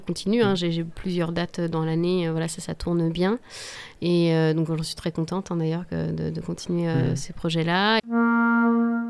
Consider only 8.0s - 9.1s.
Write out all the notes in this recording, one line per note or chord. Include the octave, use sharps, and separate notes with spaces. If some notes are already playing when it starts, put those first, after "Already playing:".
A#3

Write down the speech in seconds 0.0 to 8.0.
continue. hein. Mhm. J'ai plusieurs dates dans l'année. voilà, ça, ça tourne bien. Et euh, donc j'en suis très contente hein, d'ailleurs de, de continuer euh, ces projets-là.